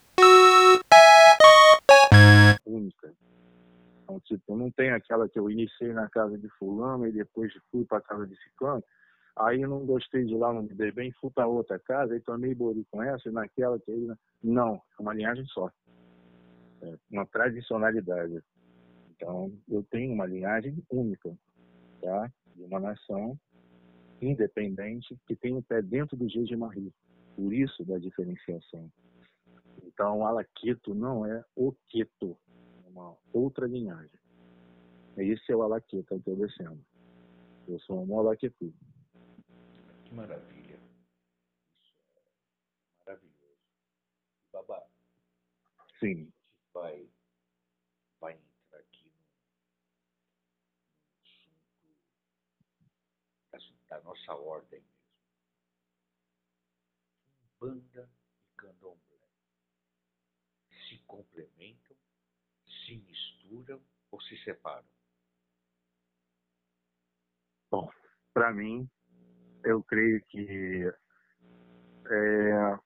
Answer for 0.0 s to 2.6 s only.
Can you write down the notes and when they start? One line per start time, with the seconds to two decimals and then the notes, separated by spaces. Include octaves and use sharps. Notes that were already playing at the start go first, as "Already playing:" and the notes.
0.18 F#4 E6
0.92 E5 G#5
1.40 D#5 C#6
1.89 C#5 G#5
2.12 G#2 G#6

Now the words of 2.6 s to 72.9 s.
única. Então, tipo, não tem aquela que eu iniciei na casa de fulano e depois fui para a casa de ciclano. Aí não gostei de lá, não me dei bem, fui para outra casa e tomei bori com essa e naquela que aí... Não, é uma linhagem só. É uma tradicionalidade. Então, eu tenho uma linhagem única, tá? De uma nação independente que tem o pé dentro do Jejimari. Por isso da diferenciação. Então, Alaqueto não é o Queto, é uma outra linhagem. Esse é o Alaqueto que eu tô descendo. Eu sou um Alaquetu. Que maravilha. Isso é maravilhoso. Babá, Sim, a gente vai, vai entrar aqui no, no assunto da, da nossa ordem mesmo. Umbanda e candomblé se complementam, se misturam ou se separam? para mim, eu creio que é,